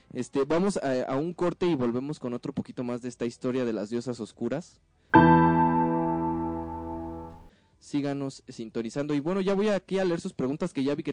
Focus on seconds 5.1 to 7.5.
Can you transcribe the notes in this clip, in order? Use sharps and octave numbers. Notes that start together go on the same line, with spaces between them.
E2 E3 A5 B5 G6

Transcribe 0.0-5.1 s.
Este, vamos a, a un corte y volvemos con otro poquito más de esta historia de las diosas oscuras.